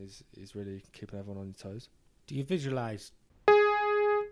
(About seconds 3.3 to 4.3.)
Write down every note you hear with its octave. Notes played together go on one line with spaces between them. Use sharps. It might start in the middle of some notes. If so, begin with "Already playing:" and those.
G#4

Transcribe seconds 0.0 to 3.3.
He's he's really keeping everyone on your toes. Do you visualise